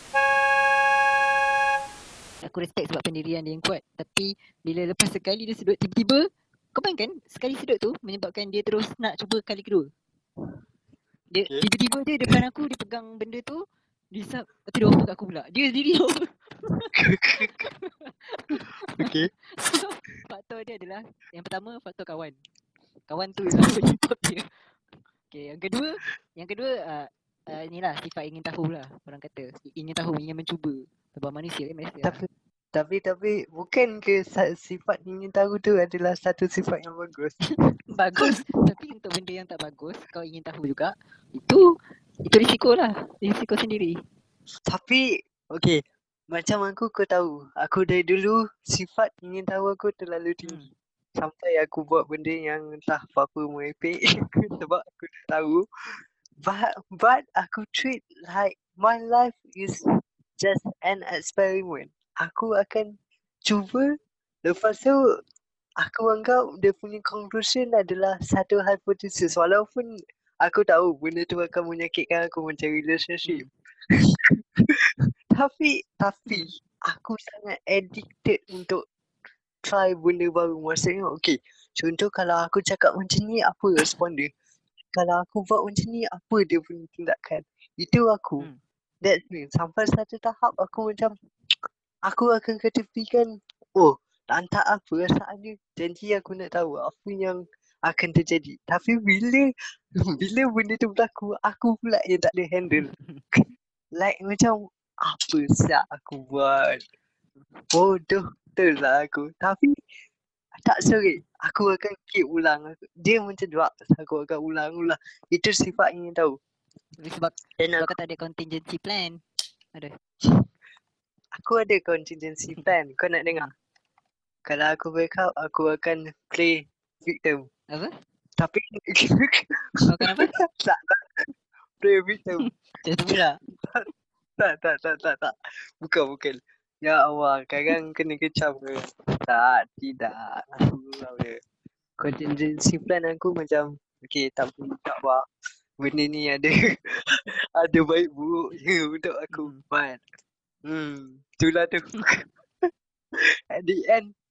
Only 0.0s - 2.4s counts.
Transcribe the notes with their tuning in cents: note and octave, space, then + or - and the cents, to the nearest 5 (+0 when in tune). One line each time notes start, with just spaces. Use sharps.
C#5 -20 G#5 +0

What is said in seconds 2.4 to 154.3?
Aku respect sebab pendirian dia yang kuat. Tapi bila lepas sekali dia sedut tiba-tiba kau bayangkan sekali sedut tu menyebabkan dia terus nak cuba kali kedua. Dia Okay. tiba-tiba dia depan aku dia pegang benda tu dia sap lepas tu dia kat aku pula. Dia sendiri offer. okay. So, faktor dia adalah yang pertama faktor kawan. Kawan tu yang menyebab dia. Okay, yang kedua, yang kedua uh, uh, inilah sifat ingin tahu lah orang kata. Ingin tahu, ingin mencuba. Sebab manusia kan biasa. Tapi tapi tapi bukan ke sifat ingin tahu tu adalah satu sifat yang bagus. bagus. Tapi untuk benda yang tak bagus, kau ingin tahu juga, itu itu risiko lah. Risiko sendiri. Tapi okay. Macam aku kau tahu, aku dari dulu sifat ingin tahu aku terlalu tinggi. Hmm. Sampai aku buat benda yang entah apa-apa merepek sebab aku dah tahu. But, but aku treat like my life is just an experiment. Aku akan cuba lepas tu aku anggap dia punya conclusion adalah satu hypothesis walaupun aku tahu benda tu akan menyakitkan aku macam relationship. tapi tapi aku sangat addicted untuk try benda baru. Maksudnya okay, contoh kalau aku cakap macam ni apa respon dia? Kalau aku buat macam ni apa dia punya tindakan? Itu aku. Hmm. That's me. Sampai satu tahap aku macam aku akan ketepikan oh tak apa perasaan dia. Janji aku nak tahu apa yang akan terjadi. Tapi bila bila benda tu berlaku, aku pula yang tak boleh handle. like macam apa siap aku buat. Bodoh betul lah aku. Tapi tak serik. Aku akan keep ulang. Aku- Dia macam drugs. Aku akan ulang-ulang. Itu sifat ingin tahu. Sebab Dan kau aku, kata ada contingency plan. Ada. aku ada contingency plan. Kau nak dengar? Kalau aku break up, aku akan play victim. Apa? Tapi Kau akan apa? tak, tak. Play victim. Macam tu pula. tak, tak, tak, tak, tak. Bukan, bukan. Ya Allah, kadang kena kecam ke? Tak, tidak. Aku tahu dia. Contingency plan aku macam, okay, tak apa, tak apa. Benda ni ada ada baik buruk je untuk aku. Hmm. But, hmm, itulah tu. At the end,